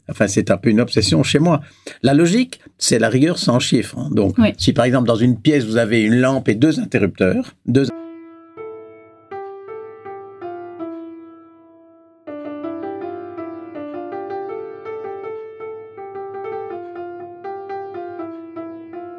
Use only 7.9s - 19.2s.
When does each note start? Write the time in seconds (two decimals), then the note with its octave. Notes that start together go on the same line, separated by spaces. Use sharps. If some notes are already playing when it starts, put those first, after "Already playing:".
Already playing: E4
8.57 A4
9.31 G4
9.68 A4
10.05 G4
10.41 F4
10.79 E4
12.27 D4
12.45 D4
12.63 E4
12.83 G4
13.01 F4
13.37 E4
13.75 D4
13.94 F4
14.12 G4
14.30 G4
14.49 A4
14.85 A4
15.04 G4
15.23 A4
15.60 A4
15.97 G4
16.15 G4
16.34 G4
16.44 A4
16.52 G4
16.70 F4
16.95 F4
17.20 F4
17.44 G4
17.69 G4
17.94 F4
18.19 E4
18.56 E4
18.93 F4